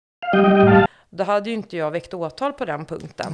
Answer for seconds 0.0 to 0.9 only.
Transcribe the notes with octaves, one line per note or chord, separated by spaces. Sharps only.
F5
G3 D#5 G5
D#5 G5
G3
D#5 G5
A2 F5 A5